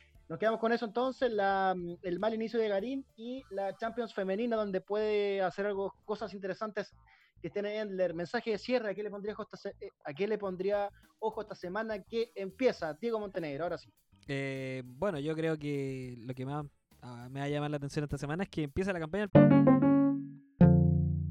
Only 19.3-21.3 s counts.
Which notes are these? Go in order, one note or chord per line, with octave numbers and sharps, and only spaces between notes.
D3 G3 A#3 D4
C#4
C4
C#4
F2 D3 F3